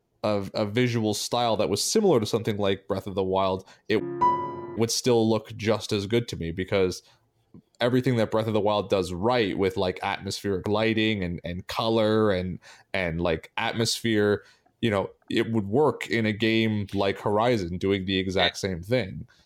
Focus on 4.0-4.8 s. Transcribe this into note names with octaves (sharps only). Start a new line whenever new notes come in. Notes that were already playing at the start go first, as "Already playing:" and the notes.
Already playing: C#3 F3
B5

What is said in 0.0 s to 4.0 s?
a, a visual style that was similar to something like Breath of the Wild, it